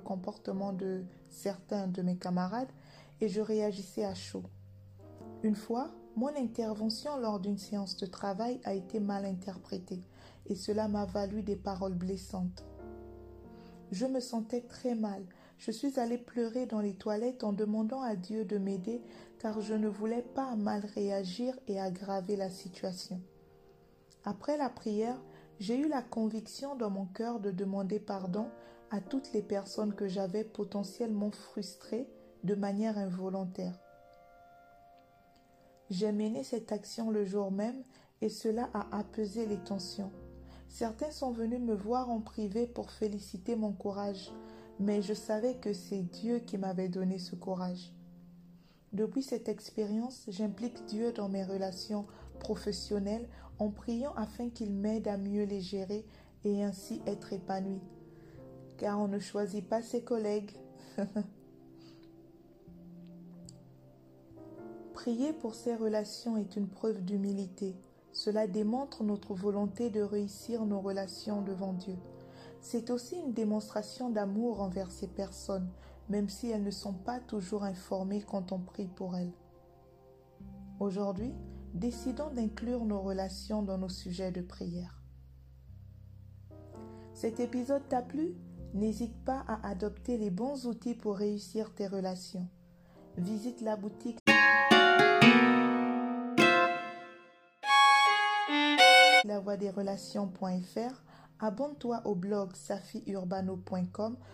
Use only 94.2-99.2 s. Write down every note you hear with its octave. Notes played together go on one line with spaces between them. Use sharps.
C#5 G#5 A#5 C6
F#4 D5 F5
G#4
A#3 B3 A4 D#5
F4 C5 E5
G#5 C#6
G#4
D4
C5 F#5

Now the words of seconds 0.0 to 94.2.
comportement de certains de mes camarades et je réagissais à chaud. Une fois, mon intervention lors d'une séance de travail a été mal interprétée et cela m'a valu des paroles blessantes. Je me sentais très mal. Je suis allée pleurer dans les toilettes en demandant à Dieu de m'aider car je ne voulais pas mal réagir et aggraver la situation. Après la prière, j'ai eu la conviction dans mon cœur de demander pardon à toutes les personnes que j'avais potentiellement frustrées de manière involontaire. J'ai mené cette action le jour même et cela a apaisé les tensions. Certains sont venus me voir en privé pour féliciter mon courage, mais je savais que c'est Dieu qui m'avait donné ce courage. Depuis cette expérience, j'implique Dieu dans mes relations professionnelles en priant afin qu'il m'aide à mieux les gérer et ainsi être épanoui. Car on ne choisit pas ses collègues, Prier pour ces relations est une preuve d'humilité. Cela démontre notre volonté de réussir nos relations devant Dieu. C'est aussi une démonstration d'amour envers ces personnes, même si elles ne sont pas toujours informées quand on prie pour elles. Aujourd'hui, décidons d'inclure nos relations dans nos sujets de prière. Cet épisode t'a plu? N'hésite pas à adopter les bons outils pour réussir tes relations. Visite la boutique